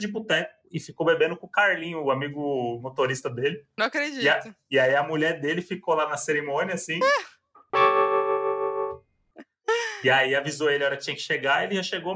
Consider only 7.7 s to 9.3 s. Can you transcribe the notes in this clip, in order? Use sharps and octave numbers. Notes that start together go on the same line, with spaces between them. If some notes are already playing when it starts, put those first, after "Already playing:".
G4 A4 C#5 A5 C#6 D6